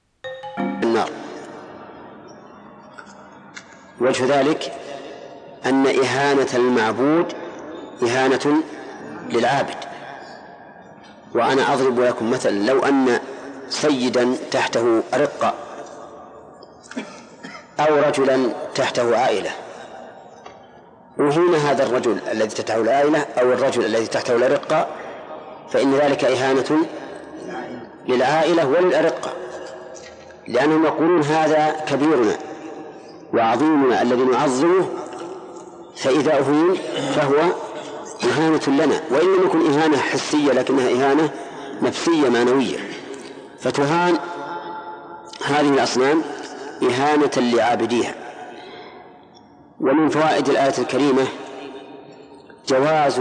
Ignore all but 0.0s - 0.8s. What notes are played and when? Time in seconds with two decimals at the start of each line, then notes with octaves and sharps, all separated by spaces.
0.24 C5
0.43 G#5
0.57 G3 B3 C#4 F4 C5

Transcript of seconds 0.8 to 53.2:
النار. وجه ذلك أن إهانة المعبود إهانة للعابد. وأنا أضرب لكم مثلا لو أن سيدا تحته رقة أو رجلا تحته عائلة أهين هذا الرجل الذي تحته العائلة أو الرجل الذي تحته الأرقة فإن ذلك إهانة للعائلة وللأرقة لأنهم يقولون هذا كبيرنا وعظيمنا الذي نعظمه فإذا أهين فهو إهانة لنا وإن لم يكن إهانة حسية لكنها إهانة نفسية معنوية. فتهان هذه الأصنام إهانة لعابديها. ومن فوائد الآية الكريمة جواز